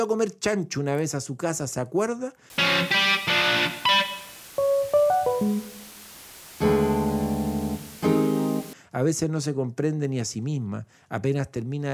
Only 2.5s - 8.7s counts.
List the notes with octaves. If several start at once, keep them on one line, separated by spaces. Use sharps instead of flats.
F3 C#4
G4 D5
F3 D4
D5 B5
C#5
D5
F#5
B4
G#3
D#2 D3 G#3 A3 B4 G5
D#3 G#3 C4 D#4 G4 A#4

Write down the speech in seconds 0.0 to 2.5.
a comer chancho una vez a su casa, ¿se acuerda?